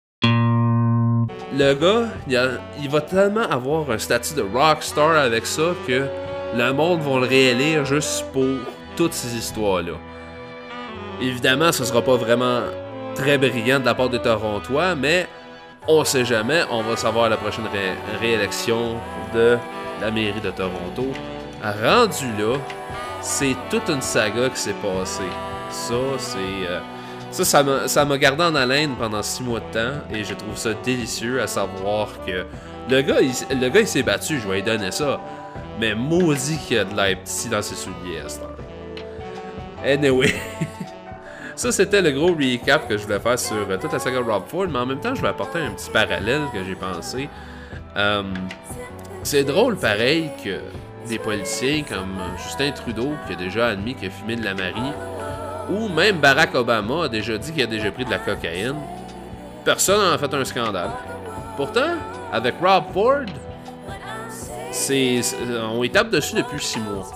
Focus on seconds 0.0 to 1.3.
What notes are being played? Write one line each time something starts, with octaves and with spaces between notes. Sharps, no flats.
A#2